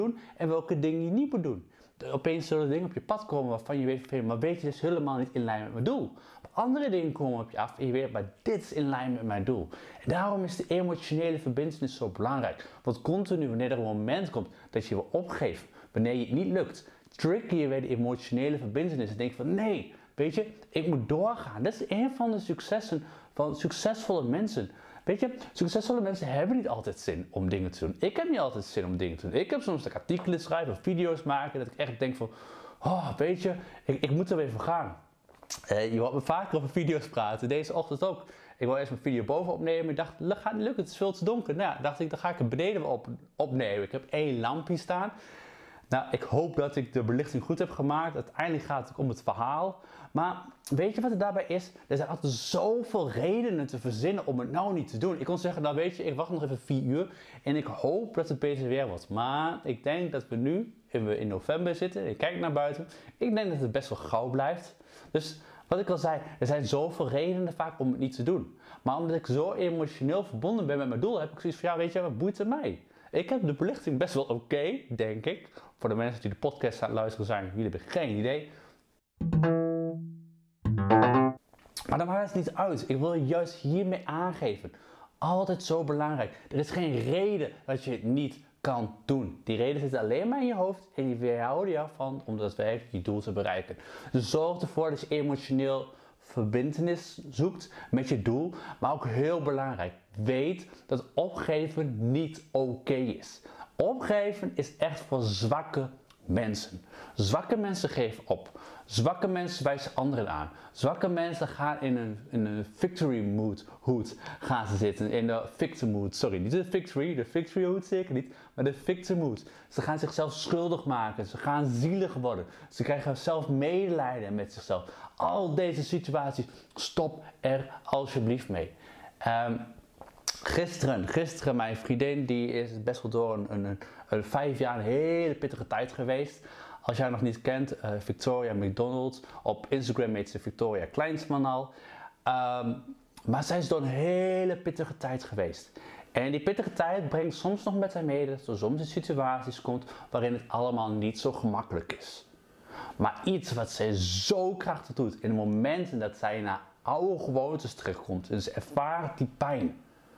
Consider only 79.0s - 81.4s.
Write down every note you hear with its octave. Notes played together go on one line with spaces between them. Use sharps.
E3
D#3
E3
A2
G2
A2
B2
C3